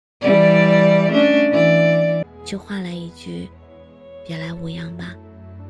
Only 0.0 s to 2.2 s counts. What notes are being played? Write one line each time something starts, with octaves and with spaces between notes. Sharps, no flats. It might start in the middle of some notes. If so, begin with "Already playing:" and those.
E3 G3 D5
A3 C#4 D4
E3 D5